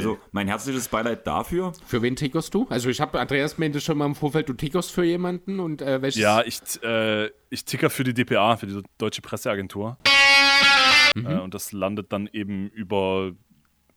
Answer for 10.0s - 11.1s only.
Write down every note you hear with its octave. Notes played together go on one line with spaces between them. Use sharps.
C#4
C#4
C4
D4